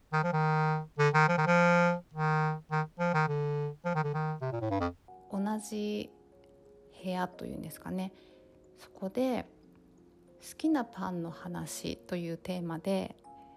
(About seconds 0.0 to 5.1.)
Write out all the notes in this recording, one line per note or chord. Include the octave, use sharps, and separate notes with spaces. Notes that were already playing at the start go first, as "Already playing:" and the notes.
D#3
F3
D#3
D3
D#3
F3
D#3
F3
D#3
D#3
F3
D#3
D3
F3
D#3
D3
D#3
C3
A#2
A2
G2
F2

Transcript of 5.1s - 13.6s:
同じ部屋というんですかね。そこで「好きなパンの話」というテーマで、